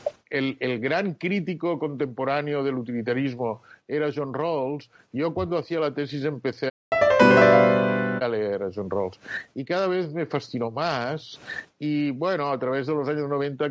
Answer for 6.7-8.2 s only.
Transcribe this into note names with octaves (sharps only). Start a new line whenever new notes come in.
E5
D5
C5
B2 G3 B3 D4 B4
C5
E5
D5
F5